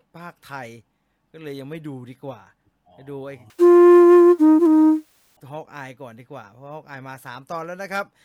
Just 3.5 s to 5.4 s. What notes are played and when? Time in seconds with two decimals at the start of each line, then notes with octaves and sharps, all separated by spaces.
3.60 F4
4.39 D#4
4.60 F4
4.66 D#4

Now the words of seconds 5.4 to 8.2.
ฮอกอายก่อนดีกว่าเพราะฮอกอายมา 3 ตอนแล้วนะครับ